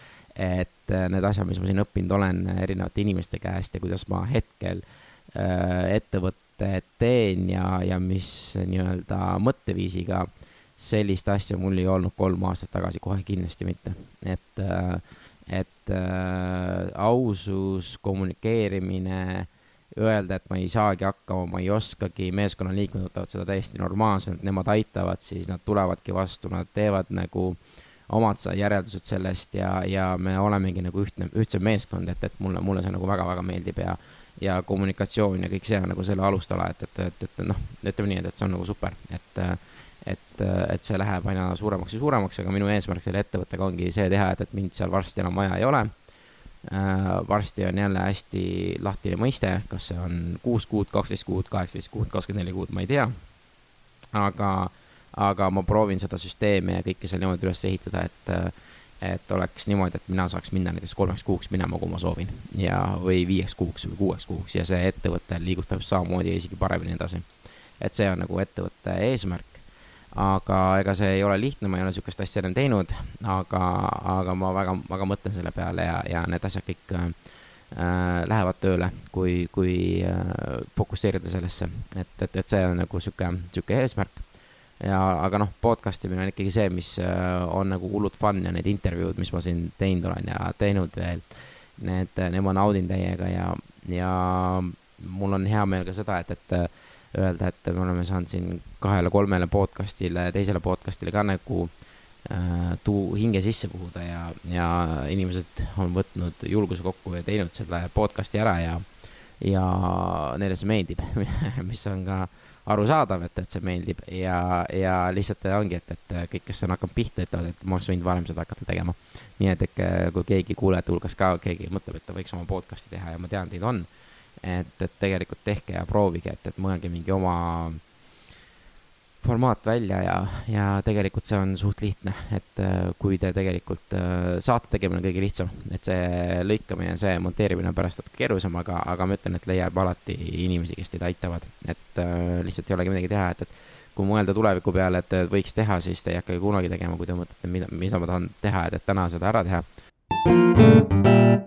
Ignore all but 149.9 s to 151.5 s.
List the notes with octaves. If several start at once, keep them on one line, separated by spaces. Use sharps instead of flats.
A5
F3 A#3 F4
G2 A#2 C#3 A3
G2
A#2 G3 E5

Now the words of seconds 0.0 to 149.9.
et äh, need asjad, mis ma siin õppinud olen erinevate inimeste käest ja kuidas ma hetkel äh, ettevõtted teen ja, ja mis nii-öelda mõtteviisiga, sellist asja mul ei olnud kolm aastat tagasi, kohe kindlasti mitte. et, äh, et äh, ausus, kommunikeerimine, öelda, et ma ei saagi hakkama, ma ei oskagi, meeskonnaliikmed võtavad seda täiesti normaalselt, nemad aitavad, siis nad tulevadki vastu, nad teevad nagu äh, omad järeldused sellest ja, ja me olemegi nagu ühtne, ühtse meeskond, et, et mulle, mulle see nagu väga-väga meeldib ja ja kommunikatsioon ja kõik see on nagu selle alustala, et, et, et, et noh, ütleme nii, et, et see on nagu super, et et, et see läheb aina suuremaks ja suuremaks, aga minu eesmärk selle ettevõttega ongi see teha, et, et mind seal varsti enam vaja ei ole äh,. varsti on jälle hästi lahtine mõiste, kas see on kuus kuud, kaksteist kuud, kaheksateist kuud, kakskümmend neli kuud, ma ei tea. aga aga ma proovin seda süsteemi ja kõike seal niimoodi üles ehitada, et et oleks niimoodi, et mina saaks minna näiteks kolmeks kuuks minema, kui ma soovin ja, või viieks kuuks või kuueks kuuks ja see ettevõte liigutab samamoodi ja isegi paremini edasi. et see on nagu ettevõtte eesmärk. aga ega see ei ole lihtne, ma ei ole sihukest asja enne teinud, aga, aga ma väga, väga mõtlen selle peale ja, ja need asjad kõik äh, lähevad tööle, kui, kui äh, fokusseerida sellesse, et, et, et see on nagu sihuke, sihuke eesmärk ja, aga noh, podcast imine on ikkagi see, mis on nagu hullult fun ja need intervjuud, mis ma siin teinud olen ja teinud veel, need, need ma naudin täiega ja, ja mul on hea meel ka seda, et, et öelda, et me oleme saanud siin kahele-kolmele podcast'ile, teisele podcast'ile ka nagu äh, tuu hinge sisse puhuda ja, ja inimesed on võtnud julguse kokku ja teinud selle podcast'i ära ja, ja neile see meeldib mis on ka arusaadav, et, et see meeldib ja, ja lihtsalt ongi, et, et kõik, kes on hakanud pihta, ütlevad, et ma oleks võinud varem seda hakata tegema. nii et, et kui keegi kuulajate hulgas ka keegi mõtleb, et ta võiks oma podcast'i teha ja ma tean, teid on et, et tegelikult tehke ja proovige, et, et mõelge mingi oma formaat välja ja, ja tegelikult see on suht lihtne, et äh, kui te tegelikult äh, saate tegemine on kõige lihtsam, et see lõikamine see monteerimine on pärast natuke keerulisem, aga, aga ma ütlen, et leiab alati inimesi, kes teid aitavad, et äh, lihtsalt ei olegi midagi teha, et, et kui mõelda tuleviku peale, et võiks teha, siis te ei hakkagi kunagi tegema, kui te mõtlete, mida, mida ma tahan teha, et, et täna seda ära teha,